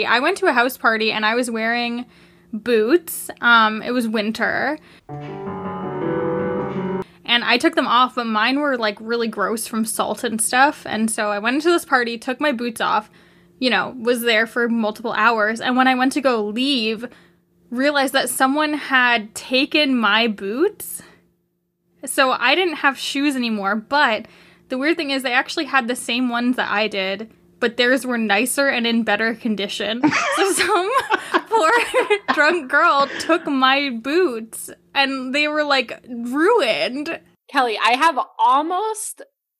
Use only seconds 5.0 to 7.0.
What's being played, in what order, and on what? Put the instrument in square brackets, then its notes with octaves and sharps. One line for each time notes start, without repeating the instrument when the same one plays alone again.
[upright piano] D3
G3
F#2
F#2
[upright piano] D3 [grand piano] F#3
[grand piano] E3 [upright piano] G3
[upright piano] F#2 [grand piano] E3
[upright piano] F#2 [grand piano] F#3
[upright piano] C#3 [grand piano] G3
[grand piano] F#3 [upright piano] G3